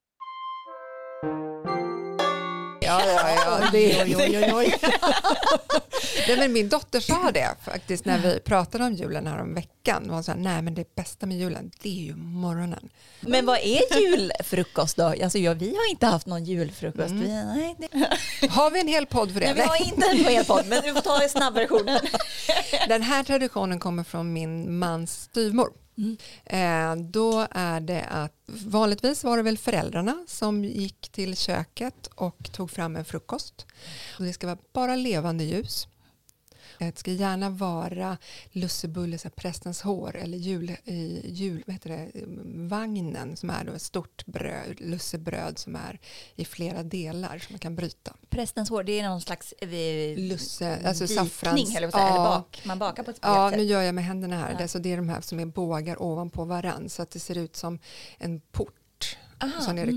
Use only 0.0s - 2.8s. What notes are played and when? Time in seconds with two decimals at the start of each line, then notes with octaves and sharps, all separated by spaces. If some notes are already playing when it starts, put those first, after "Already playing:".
0.22 C6
0.67 E4 C5
1.23 D#3
1.65 F3 A#3 B3 G4 A4 C7
2.19 D4 C#5 C#6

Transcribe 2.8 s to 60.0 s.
Ja, ja, ja, det. Oj, oj, oj, oj. Nej, men min dotter sa det faktiskt när vi pratade om julen här om veckan. Hon sa, nej men det bästa med julen det är ju morgonen. Men vad är julfrukost då? Alltså, ja, vi har inte haft någon julfrukost. Vi, nej, det, Har vi en hel podd för det? nej, vi har inte en hel podd, men du får ta snabbversionen. Den här traditionen kommer från min mans styvmor. Eh, då är det att vanligtvis var det väl föräldrarna som gick till köket och tog fram en frukost. Och det ska vara bara levande ljus. Det ska gärna vara lussebulle, så prästens hår eller jul, jul, vad heter det, vagnen som är då ett stort bröd, lussebröd som är i flera delar som man kan bryta. Prästens hår, det är någon slags eh, Lusse, alltså vikning, saffrans. eller, vad säger, eller Ja. bak. Man bakar på ett Ja, speciellt nu sätt. gör jag med händerna här. Ja. Det, så det är de här som är bågar ovanpå varann så att det ser ut som en port. Aha, och sen är det mm.